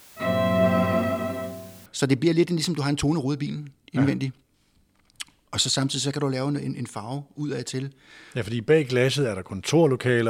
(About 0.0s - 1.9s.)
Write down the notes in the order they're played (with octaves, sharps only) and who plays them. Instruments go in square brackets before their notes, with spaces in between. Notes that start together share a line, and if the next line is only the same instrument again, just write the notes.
[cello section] G2 A#2 F#3 C4 G4 E5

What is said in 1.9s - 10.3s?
Så det bliver lidt ligesom, du har en tonerode i bilen indvendigt. Og så samtidig så kan du lave en, en farve ud af til. Ja, fordi bag glasset er der kontorlokaler, ja.